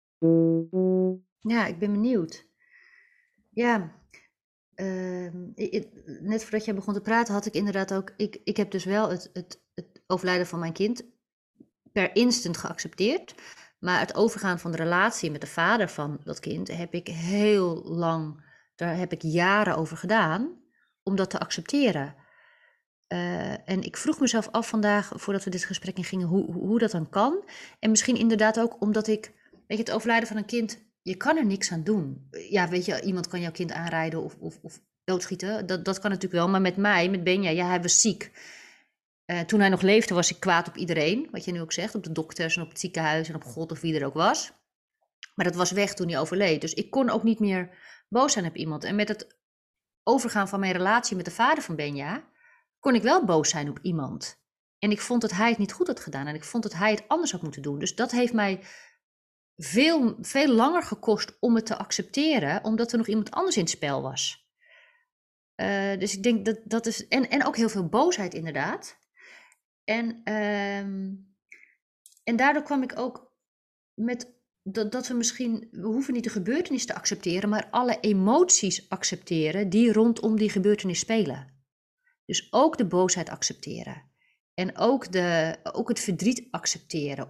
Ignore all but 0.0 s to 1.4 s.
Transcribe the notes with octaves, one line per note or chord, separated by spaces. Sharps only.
E3
F#3